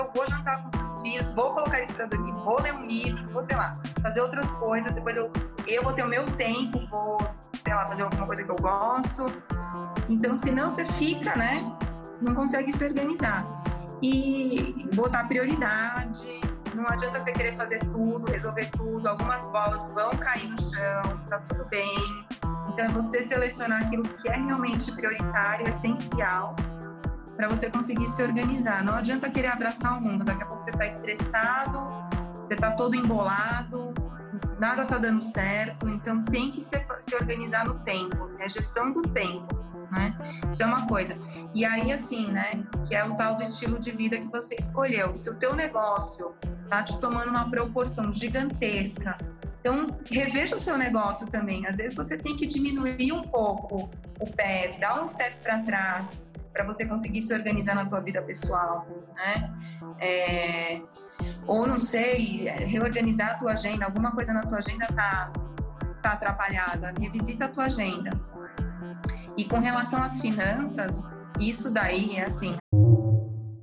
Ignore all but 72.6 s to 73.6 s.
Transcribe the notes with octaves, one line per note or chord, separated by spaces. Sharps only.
G#2
A#2
A2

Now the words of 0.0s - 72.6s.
eu vou jantar com os meus filhos, vou colocar eles para dormir, vou ler um livro, vou, sei lá, fazer outras coisas, depois eu, eu vou ter o meu tempo, vou, sei lá, fazer alguma coisa que eu gosto. Então, se não você fica, né, não consegue se organizar. E botar prioridade, não adianta você querer fazer tudo, resolver tudo, algumas bolas vão cair no chão, tá tudo bem. Então, é você selecionar aquilo que é realmente prioritário, essencial, para você conseguir se organizar. Não adianta querer abraçar o mundo. Daqui a pouco você está estressado, você está todo embolado, nada está dando certo. Então tem que se, se organizar no tempo. É gestão do tempo. né? Isso é uma coisa. E aí, assim, né, que é o tal do estilo de vida que você escolheu. Se o teu negócio tá te tomando uma proporção gigantesca, então reveja o seu negócio também. Às vezes você tem que diminuir um pouco o pé, dar um step para trás, para você conseguir se organizar na tua vida pessoal, né? É, ou não sei, reorganizar a tua agenda, alguma coisa na tua agenda tá tá atrapalhada, revisita a tua agenda. E com relação às finanças, isso daí é assim,